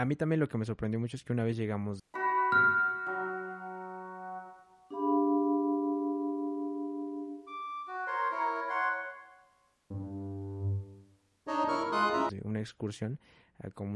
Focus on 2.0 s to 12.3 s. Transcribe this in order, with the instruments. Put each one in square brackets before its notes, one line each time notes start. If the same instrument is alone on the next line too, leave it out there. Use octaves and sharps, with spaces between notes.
[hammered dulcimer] F#4 B5
[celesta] F6
[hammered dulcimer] F#3
[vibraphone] D4 G4 G#4 F5 B5
[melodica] D6
F#4
A#4 C5 C#5 C6
E4 A#4 C#5
C#5 F#5 C6
[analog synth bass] G2
[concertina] D4 D#4 C#5 D#5
E4 A#4 C#6 F6
G#3 F4 C6 D#6 F#6
C#4 E4 E5 A#5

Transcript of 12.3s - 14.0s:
de una excursión a como